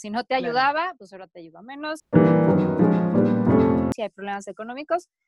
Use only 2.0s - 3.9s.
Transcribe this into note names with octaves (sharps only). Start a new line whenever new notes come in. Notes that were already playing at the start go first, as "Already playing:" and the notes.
E3 G3 A#3 D4
F#2 D#3 F#3 B3
F3 G#3 C#4
A#2 G3 B3 D4
F2 C3 F3 A3 C#4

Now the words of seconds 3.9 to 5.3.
Si hay problemas económicos,